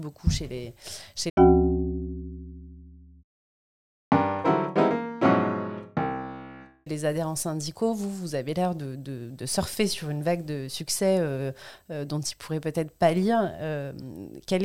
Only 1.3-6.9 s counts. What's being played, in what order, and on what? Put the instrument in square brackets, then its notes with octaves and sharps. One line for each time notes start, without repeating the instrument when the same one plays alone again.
[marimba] D2 F3 C#4 F#4 F#5 G5
[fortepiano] G2 D4 A#4
D3 F#3 G3 E4 A#4 C5
G3 G#3 B3 C4 D#4 E4
A#3
G#2 B2 F3 F#3 C#4 E4
C2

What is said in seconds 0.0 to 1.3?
beaucoup chez les, chez